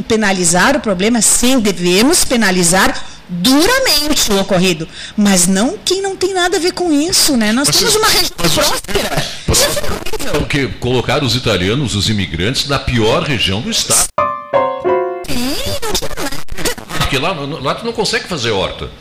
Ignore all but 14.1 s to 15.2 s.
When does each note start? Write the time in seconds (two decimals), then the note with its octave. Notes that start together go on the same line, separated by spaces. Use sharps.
14.18 D5 C6 D6 D#6
14.53 C5 C#5 F#5 A#5 C6
14.84 F4 F#4 C5 B5